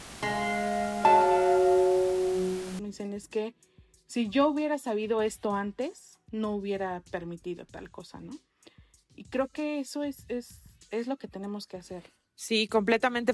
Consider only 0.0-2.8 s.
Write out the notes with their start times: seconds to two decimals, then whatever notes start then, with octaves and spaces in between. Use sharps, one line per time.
0.23 G#3 F5
1.05 F#3 F#4 A5
2.30 F#3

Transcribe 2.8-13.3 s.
me dicen es que si yo hubiera sabido esto antes, no hubiera permitido tal cosa, ¿no? Y creo que eso es, es, es lo que tenemos que hacer. Sí, completamente,